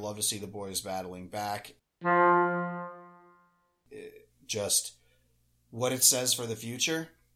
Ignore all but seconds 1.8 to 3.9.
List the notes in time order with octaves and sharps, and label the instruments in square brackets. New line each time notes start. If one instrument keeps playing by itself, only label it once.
[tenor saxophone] F3